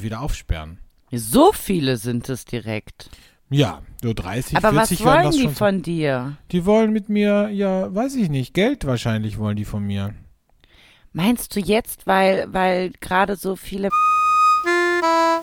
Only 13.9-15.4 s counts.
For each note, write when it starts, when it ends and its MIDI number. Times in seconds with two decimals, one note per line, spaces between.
13.93 14.58 87
14.66 15.00 65
15.02 15.35 64